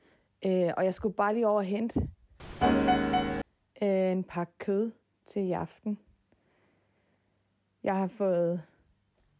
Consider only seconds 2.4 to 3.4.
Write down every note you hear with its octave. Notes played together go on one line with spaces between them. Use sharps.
D#2 D#3 G#3 C#4 F#5
F#5
F#5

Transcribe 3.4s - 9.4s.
øh, en pakke kød til i aften. Jeg har fået